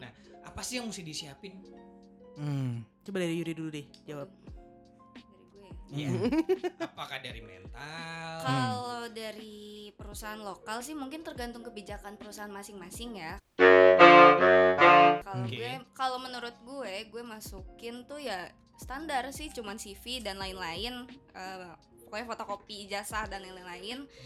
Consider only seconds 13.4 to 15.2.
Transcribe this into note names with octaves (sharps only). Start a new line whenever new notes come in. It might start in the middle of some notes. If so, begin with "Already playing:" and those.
F#2
D3 F3
F#2
D3 F3